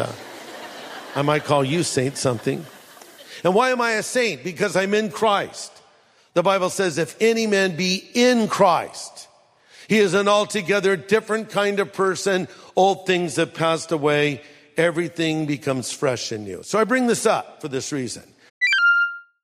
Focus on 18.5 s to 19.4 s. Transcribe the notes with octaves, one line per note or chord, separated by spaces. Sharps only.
B6
D7
G6
F6